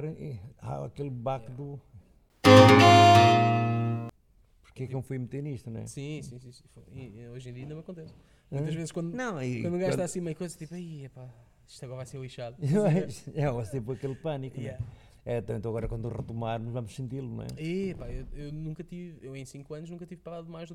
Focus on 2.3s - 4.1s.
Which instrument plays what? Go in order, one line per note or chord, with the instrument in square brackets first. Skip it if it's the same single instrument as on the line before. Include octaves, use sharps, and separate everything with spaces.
[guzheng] G#2 [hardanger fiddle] C4
[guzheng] A#2
G#2
[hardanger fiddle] F4
[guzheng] A#2